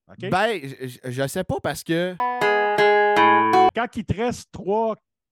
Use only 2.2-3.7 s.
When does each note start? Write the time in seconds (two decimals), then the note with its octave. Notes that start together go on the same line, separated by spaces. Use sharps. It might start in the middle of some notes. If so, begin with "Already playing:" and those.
Already playing: B3
2.41 G#3
2.78 G#3
3.16 A2
3.53 F#4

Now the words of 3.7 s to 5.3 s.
Quand il te reste trois,